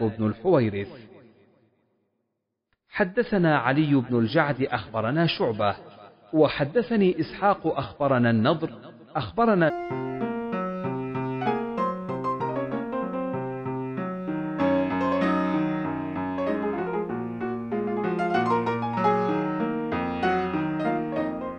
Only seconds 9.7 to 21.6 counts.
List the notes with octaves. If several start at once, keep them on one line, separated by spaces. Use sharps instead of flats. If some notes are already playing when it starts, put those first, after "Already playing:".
Already playing: F4 F5
C3
A#3
F#3
C3
C3
F#5
A#3 G#4 G#5
F#3 C5 C6
C3 C5 C6
C5 C6
C3 A#4 A#5
D#5
C#4 C#5
A#3 C#4 C#5
C4 C5
F#3
C4 C5
C3
C3
F#3
D#3
F#2 C#4 C#5
F#2
C5
C#5
F#3 D#4 D#5
D#3
F#2
F#2
C#5
G#3 D#4 D#5
G#3 G#4
F4
F3 F#4
A#4
G#3 G#4
A#2 F#4
A#2 F#4
G#3 F4
F4
G#4
F3 F#4
F4 F5
F5
A#2 F#4 F#5
C6
A#4 A#5
A#2 A#4 A#5
G#5
F#3 A#5
G#4 G#5
D#3
A#3
F2
F#3 F#4 F#5
D#3
D#5
A#3 F4 F5
C#5
F2 D#4 D#5
C5